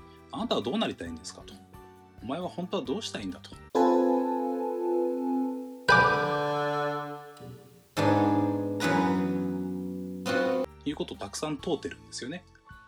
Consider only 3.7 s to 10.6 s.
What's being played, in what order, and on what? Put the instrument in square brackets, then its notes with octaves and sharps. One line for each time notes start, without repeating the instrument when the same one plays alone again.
[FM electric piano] C4 F4 A4 B4 G#5 A5
[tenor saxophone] D3 [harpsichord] B4 G#5 D6 [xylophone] G6
[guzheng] G#2 G#3 B3 D4
F#2 E3 B3 B4 A#5
B3 C4 F4 F#4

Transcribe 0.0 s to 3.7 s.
あなたはどうなりたいんですかと。お前は本当はどうしたいんだと